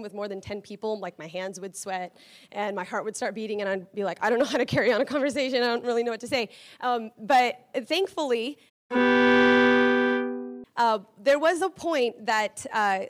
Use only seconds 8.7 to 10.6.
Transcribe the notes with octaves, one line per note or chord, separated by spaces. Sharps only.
B3 G4